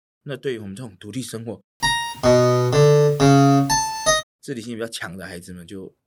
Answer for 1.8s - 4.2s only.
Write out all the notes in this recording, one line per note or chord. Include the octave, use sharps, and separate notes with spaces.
A#5
B2
D3
C#3
A5
D#5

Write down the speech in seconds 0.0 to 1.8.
那对于我们这种独立生活、